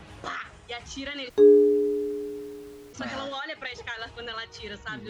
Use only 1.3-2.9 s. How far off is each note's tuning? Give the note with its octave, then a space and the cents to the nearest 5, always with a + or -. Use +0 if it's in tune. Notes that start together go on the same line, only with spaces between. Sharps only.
D4 +0 G#4 +5